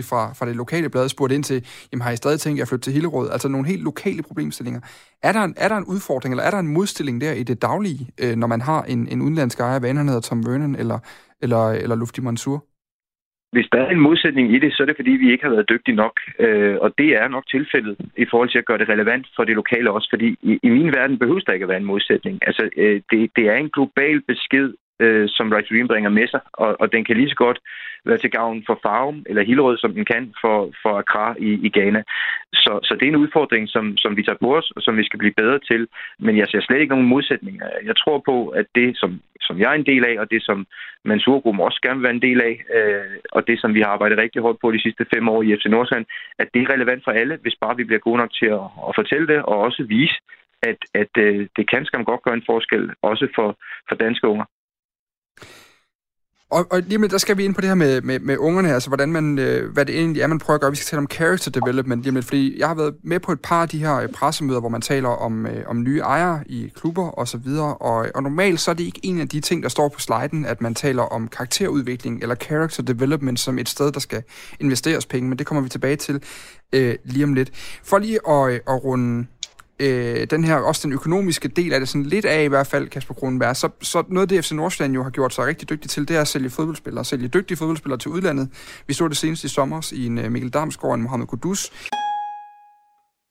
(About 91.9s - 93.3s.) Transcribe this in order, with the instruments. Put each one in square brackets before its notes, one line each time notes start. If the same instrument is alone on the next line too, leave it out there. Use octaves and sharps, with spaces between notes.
[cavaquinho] G#5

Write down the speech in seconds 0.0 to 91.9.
fra, fra det lokale blad spurgte ind til, jamen har I stadig tænkt at flytte til Hillerød? Altså nogle helt lokale problemstillinger. Er der, en, er der en udfordring, eller er der en modstilling der i det daglige, når man har en, en udenlandsk ejer, hvad han hedder Tom Vernon eller, eller, eller Lufti Mansour? Hvis der er en modsætning i det, så er det fordi, vi ikke har været dygtige nok. Øh, og det er nok tilfældet i forhold til at gøre det relevant for det lokale også. Fordi i, i min verden behøver der ikke at være en modsætning. Altså, øh, det, det er en global besked øh, som Right Green Dream bringer med sig, og, og den kan lige så godt være til gavn for Farum eller Hillerød, som den kan for, for Accra i, i Ghana. Så, så det er en udfordring, som, som vi tager på os, og som vi skal blive bedre til. Men jeg ser slet ikke nogen modsætninger. Jeg tror på, at det, som, som jeg er en del af, og det, som Mansurgruppen også gerne vil være en del af, øh, og det, som vi har arbejdet rigtig hårdt på de sidste fem år i FC Nordsjælland, at det er relevant for alle, hvis bare vi bliver gode nok til at, at fortælle det, og også vise, at, at øh, det kan skam godt gøre en forskel, også for, for danske unger. Og, og lige med, der skal vi ind på det her med, med, med ungerne, altså hvordan man, øh, hvad det egentlig er, man prøver at gøre. Vi skal tale om character development lige med, fordi jeg har været med på et par af de her øh, pressemøder, hvor man taler om, øh, om nye ejere i klubber og så videre, og, og normalt så er det ikke en af de ting, der står på sliden, at man taler om karakterudvikling eller character development som et sted, der skal investeres penge, men det kommer vi tilbage til øh, lige om lidt. For lige at, øh, at runde øh, den her, også den økonomiske del af det sådan lidt af i hvert fald, Kasper Kronenberg, så, så noget af det FC Nordsjælland jo har gjort sig rigtig dygtig til, det er at sælge fodboldspillere, sælge dygtige fodboldspillere til udlandet. Vi så det senest i sommer i en øh, Mikkel Damsgaard og en Mohamed Kudus,